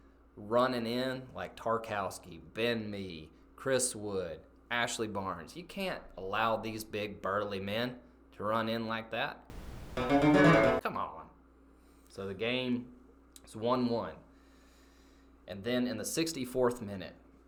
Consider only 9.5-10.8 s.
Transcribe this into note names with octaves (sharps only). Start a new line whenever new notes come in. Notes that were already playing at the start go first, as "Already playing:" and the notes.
B2
C#3
D3
D3 F#3
E3 G#3
A2
B2